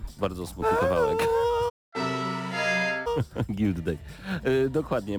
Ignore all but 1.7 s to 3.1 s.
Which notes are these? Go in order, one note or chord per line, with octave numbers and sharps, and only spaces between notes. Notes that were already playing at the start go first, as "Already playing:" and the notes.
C3 F#3 A4 A#4 E5 B5
G#4 D#5 F5